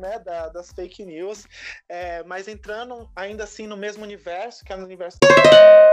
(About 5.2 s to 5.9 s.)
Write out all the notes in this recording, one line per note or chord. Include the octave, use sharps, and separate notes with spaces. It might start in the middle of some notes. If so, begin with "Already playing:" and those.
C#5
C5
E5
D#5
F#5